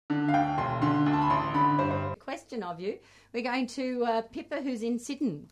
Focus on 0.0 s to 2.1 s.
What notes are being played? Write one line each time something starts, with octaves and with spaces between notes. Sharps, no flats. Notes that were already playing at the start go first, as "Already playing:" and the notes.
D3
F5
D2 G5
E1 C6
D3 C6
D2
A5
B5
A1 C6
D3 B5
G2 C5
C5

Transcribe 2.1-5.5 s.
question of you. We're going to uh, Pippa, who's in Sydney.